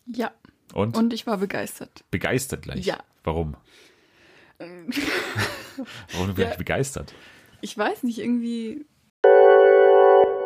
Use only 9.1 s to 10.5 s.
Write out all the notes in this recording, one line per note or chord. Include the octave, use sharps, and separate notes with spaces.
G4 A4 B4 C#5 F#5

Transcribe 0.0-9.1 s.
Ja. Und? Und ich war begeistert. Begeistert gleich. Ja. Warum? Warum bin Ja. ich begeistert? Ich weiß nicht, irgendwie